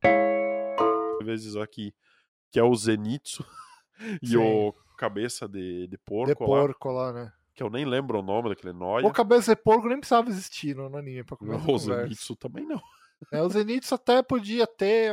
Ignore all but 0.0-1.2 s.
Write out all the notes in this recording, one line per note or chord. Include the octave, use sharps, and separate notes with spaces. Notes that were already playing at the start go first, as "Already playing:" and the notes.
G#3 E4 C#5 E5 F5
E4 A4 F5 A#5 C6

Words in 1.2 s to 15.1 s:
vezes aqui, que é o Zenitsu e Sim. o Cabeça de, de Porco. De Porco lá, lá né? Que eu nem lembro o nome daquele Noia. O Cabeça de Porco nem precisava existir no anime pra começar. O Zenitsu também não. É, o Zenitsu até podia ter